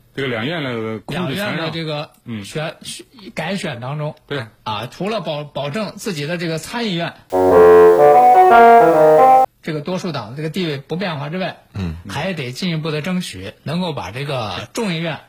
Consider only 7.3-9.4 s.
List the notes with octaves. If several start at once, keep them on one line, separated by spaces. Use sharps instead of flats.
F#2
F2
D3
B3
F#4
A#3
E3
D#3
C4